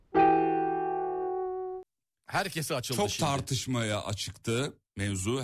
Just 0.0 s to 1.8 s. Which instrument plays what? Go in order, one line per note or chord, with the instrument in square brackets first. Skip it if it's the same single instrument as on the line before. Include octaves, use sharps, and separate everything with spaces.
[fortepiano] E3 G4 [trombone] F#4 [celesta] A4 G5 D#7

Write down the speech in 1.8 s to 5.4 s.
Herkese açıldı çok şimdi. tartışmaya açıktı mevzu.